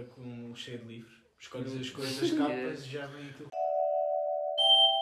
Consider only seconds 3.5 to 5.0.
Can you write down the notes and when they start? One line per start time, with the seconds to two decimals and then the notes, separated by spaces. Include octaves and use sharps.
3.52 D5 E5 F#5
4.58 E5 G5 G7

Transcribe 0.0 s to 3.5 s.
com cheio de livros. Escolhes as coisas, as capas e já vem aquilo